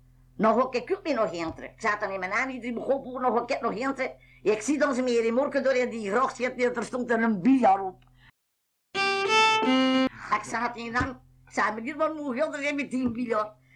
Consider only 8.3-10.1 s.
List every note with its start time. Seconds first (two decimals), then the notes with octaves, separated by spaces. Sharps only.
8.95 G4
9.28 A4
9.66 C4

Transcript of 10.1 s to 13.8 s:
Ik zat in dan, ik zei, meneer, wat moet je er met die biljart?